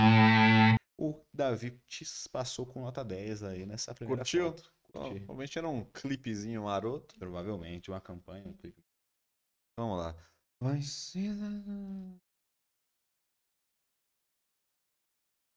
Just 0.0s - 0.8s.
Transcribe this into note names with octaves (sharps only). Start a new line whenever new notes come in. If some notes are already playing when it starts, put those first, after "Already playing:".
Already playing: A2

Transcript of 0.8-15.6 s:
o Davi te passou com nota 10 aí nessa primeira Curtiu? foto. Bom, Curti. Provavelmente era um clipezinho maroto. Provavelmente uma campanha, um clipe. Vamos lá. Vai ser.